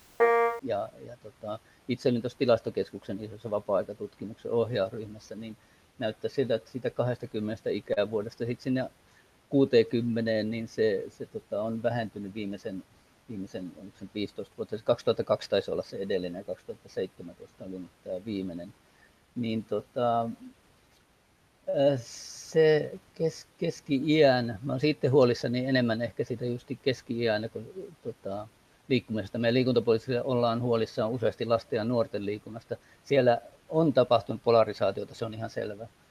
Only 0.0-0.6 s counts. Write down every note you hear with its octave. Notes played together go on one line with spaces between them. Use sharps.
A#3